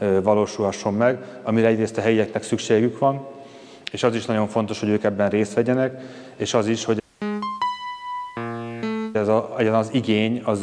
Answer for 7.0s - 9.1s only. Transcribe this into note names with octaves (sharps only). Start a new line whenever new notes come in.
G#3
C6
B5
A#2
A3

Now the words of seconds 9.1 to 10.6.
ez, a, az igény az